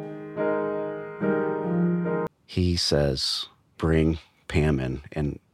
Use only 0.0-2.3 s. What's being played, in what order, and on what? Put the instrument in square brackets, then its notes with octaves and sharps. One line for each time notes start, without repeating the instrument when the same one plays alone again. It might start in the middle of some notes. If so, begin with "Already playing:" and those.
Already playing: [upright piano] D#3 G#3 D#4
D#3 G#3 D#4 A#4
[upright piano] D#3 G#3 D#4 A#4 [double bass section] G3
[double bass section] F3
[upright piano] D#3 G#3 D#4 A#4